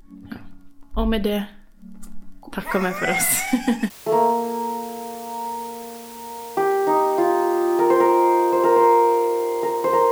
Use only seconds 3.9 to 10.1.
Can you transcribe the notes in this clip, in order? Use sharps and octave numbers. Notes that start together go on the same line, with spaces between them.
A3
A#3
G4
D#4
F4
A#4
C5
A#4
C5
A#4
C5
A#4
C5
A#4